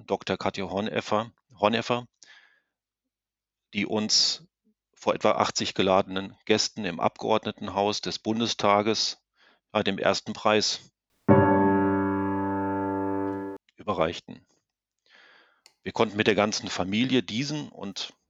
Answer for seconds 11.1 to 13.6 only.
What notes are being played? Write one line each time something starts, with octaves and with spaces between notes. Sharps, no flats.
G2 C#5